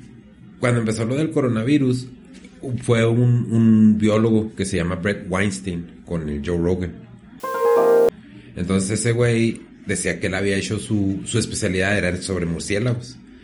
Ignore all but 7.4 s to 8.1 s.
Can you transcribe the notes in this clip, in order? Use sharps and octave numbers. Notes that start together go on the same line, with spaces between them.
C5
A#4
G#4
C3 F3 A#3 D#4 G4